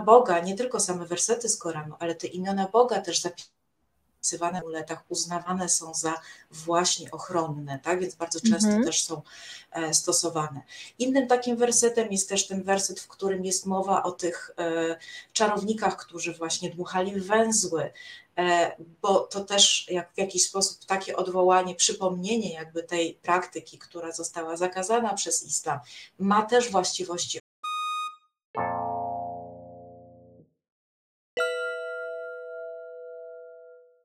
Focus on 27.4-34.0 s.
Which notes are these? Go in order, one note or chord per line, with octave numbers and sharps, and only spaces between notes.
D#6
F2 A#2 A4
B4 E5 F6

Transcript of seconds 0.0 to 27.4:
Boga, nie tylko same wersety z Koranu, ale te imiona Boga też zapisały wpisywane w amuletach uznawane są za właśnie ochronne, tak? więc bardzo często -hmm. też są e, stosowane. Innym takim wersetem jest też ten werset, w którym jest mowa o tych e, czarownikach, którzy właśnie dmuchali węzły, bo to też jak w jakiś sposób takie odwołanie, przypomnienie jakby tej praktyki, która została zakazana przez islam, ma też właściwości